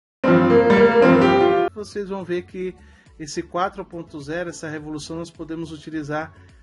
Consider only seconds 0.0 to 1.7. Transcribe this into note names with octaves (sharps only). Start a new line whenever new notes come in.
G2 F3 C4
A#3
G3
A#3
A#3
G2 F3 C4
G4
F4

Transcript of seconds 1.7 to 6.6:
Vocês vão ver que esse 4.0, essa revolução, nós podemos utilizar